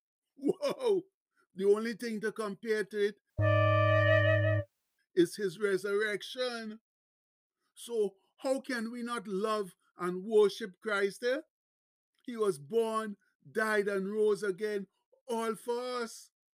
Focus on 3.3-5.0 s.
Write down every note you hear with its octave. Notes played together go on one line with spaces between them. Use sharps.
G#2 D5 D#5